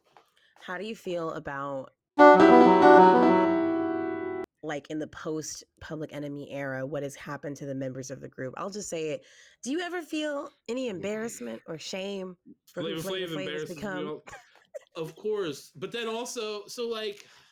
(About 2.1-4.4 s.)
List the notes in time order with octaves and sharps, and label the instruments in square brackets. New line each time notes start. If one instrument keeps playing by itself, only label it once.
[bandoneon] D4 [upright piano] F#4
[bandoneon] F#3
[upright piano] E4 G4
[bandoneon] B3
[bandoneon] F#3 [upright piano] E4
[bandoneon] D4 [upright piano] F#4
[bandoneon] F#3
[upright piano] F#4
[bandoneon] B3
[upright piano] E4
[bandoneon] F#3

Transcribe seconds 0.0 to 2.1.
How do you feel about